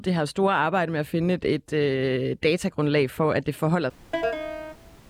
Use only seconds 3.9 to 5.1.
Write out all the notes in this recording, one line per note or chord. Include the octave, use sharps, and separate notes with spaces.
E4
A#3
D#4